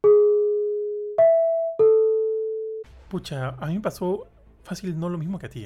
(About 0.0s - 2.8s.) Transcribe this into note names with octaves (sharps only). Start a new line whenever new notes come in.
G#4
E5
A4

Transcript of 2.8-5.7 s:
Pucha, a mí me pasó fácil, no lo mismo que a ti.